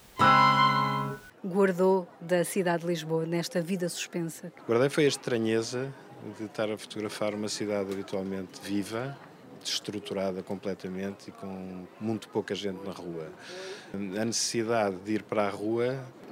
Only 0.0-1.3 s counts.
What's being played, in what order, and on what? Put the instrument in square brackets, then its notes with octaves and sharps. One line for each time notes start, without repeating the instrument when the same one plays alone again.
[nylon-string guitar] C#3 G#3 C4 [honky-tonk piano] B5 E6 F#6 [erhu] C6